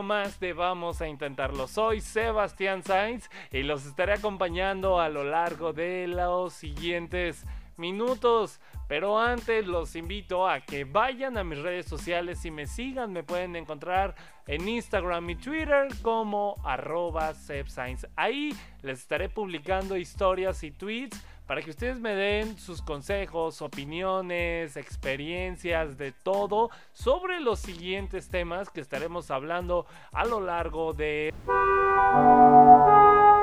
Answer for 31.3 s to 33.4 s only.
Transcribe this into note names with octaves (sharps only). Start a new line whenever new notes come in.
G4 B4
D3 B3
G#4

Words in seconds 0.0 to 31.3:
más de Vamos a Intentarlo. Soy Sebastián Sainz y los estaré acompañando a lo largo de los siguientes minutos. Pero antes los invito a que vayan a mis redes sociales y me sigan. Me pueden encontrar en Instagram y Twitter como arroba Ahí les estaré publicando historias y tweets para que ustedes me den sus consejos, opiniones, experiencias de todo sobre los siguientes temas que estaremos hablando a lo largo de